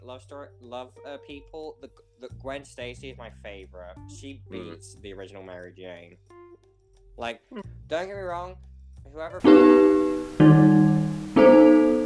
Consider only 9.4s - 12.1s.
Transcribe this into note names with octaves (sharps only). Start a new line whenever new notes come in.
B3 D#4 G4 B4
D#3 G3 D#4
B3 D#4 A4 C5